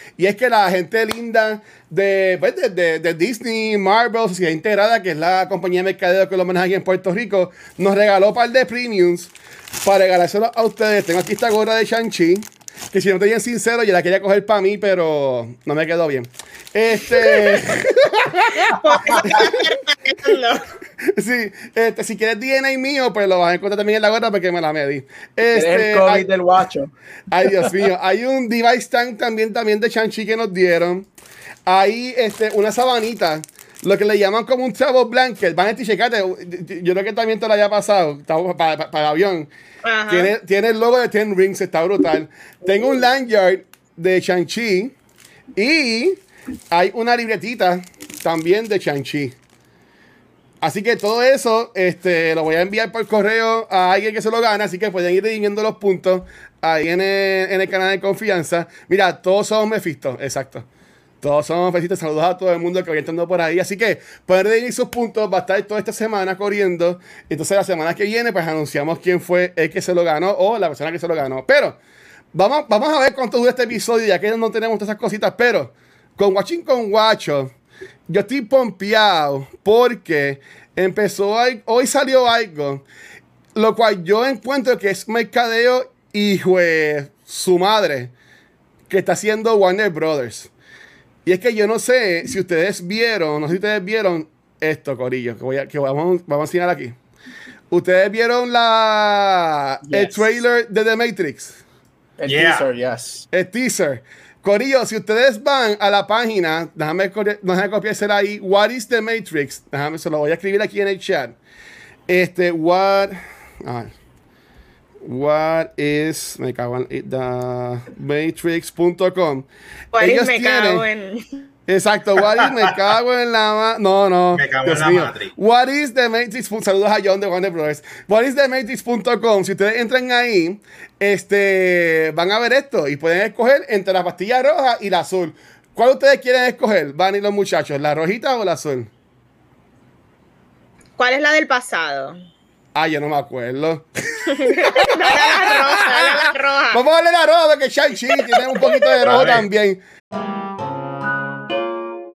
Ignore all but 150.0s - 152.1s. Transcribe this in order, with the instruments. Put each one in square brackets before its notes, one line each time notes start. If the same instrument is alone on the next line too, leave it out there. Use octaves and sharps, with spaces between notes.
[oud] E3 G#3 A#3 [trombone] G3 [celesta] E5
[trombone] C#3 [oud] F3 A#3 C4 [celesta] A5
[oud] G#3 [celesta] B5 D#6 F#6
[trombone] A#3 [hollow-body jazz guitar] F4 [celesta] A4 C#5 F#7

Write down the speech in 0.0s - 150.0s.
Y es que la gente linda de, pues, de, de- Disney, Marvel, Sociedad Integrada, que es la compañía de mercadeo que lo maneja aquí en Puerto Rico, nos regaló un par de premiums para regalárselo a ustedes. Tengo aquí esta gorra de Shang-Chi. Que si no te bien sincero, yo la quería coger para mí, pero no me quedó bien. Este. sí, este, si quieres DNA mío, pues lo vas a encontrar también en la gorra porque me la medí. Este, el COVID hay- del guacho. Ay, Dios mío. Hay un device tank también, también de Shang-Chi que nos dieron. Hay este, una sabanita, lo que le llaman como un travel blanket. Van a checate, yo creo que también te lo haya pasado para, para, el avión. Ajá. Tiene, tiene el logo de Ten Rings, está brutal. Tengo un lanyard de Shang-Chi y hay una libretita también de Shang-Chi. Así que todo eso este, lo voy a enviar por correo a alguien que se lo gane. Así que pueden ir redimiendo los puntos ahí en el, en el canal de confianza. Mira, todos somos Mephisto, exacto. Todos somos Mephisto. Saludos a todo el mundo que vaya entrando por ahí. Así que pueden redimir sus puntos. Va a estar toda esta semana corriendo. Entonces, la semana que viene, pues anunciamos quién fue el que se lo ganó o la persona que se lo ganó. Pero vamos, vamos a ver cuánto dura este episodio, ya que no tenemos todas esas cositas. Pero con Watching con Guacho, yo estoy pompeado porque empezó, a- hoy salió algo, lo cual yo encuentro que es mercadeo de su madre que está haciendo Warner Brothers. Y es que yo no sé si ustedes vieron, no sé si ustedes vieron esto, Corillo, que, voy a- que vamos, vamos a enseñar aquí. Ustedes vieron la, el trailer de The Matrix. El Yeah. teaser, yes. El teaser. Corillo, si ustedes van a la página, déjame, déjame copiársela ahí. What is the Matrix? Déjame, se lo voy a escribir aquí en el chat. Este, what. a ver. What is. Me cago en. The Matrix.com. Pues Ellos me tienen- cago en. Exacto, what is, me cago en la ma- No, no. Me cago en la. Matrix. What is the Matrix? Saludos a John de Warner Brothers. What is the Matrix.com. Si ustedes entran ahí, este, van a ver esto y pueden escoger entre la pastilla roja y la azul. ¿Cuál ustedes quieren escoger? Van y los muchachos, ¿la rojita o la azul? ¿Cuál es la del pasado? Ah, yo no me acuerdo. La roja, la roja. Vamos a darle la roja porque Shang-Chi tiene un poquito de rojo también.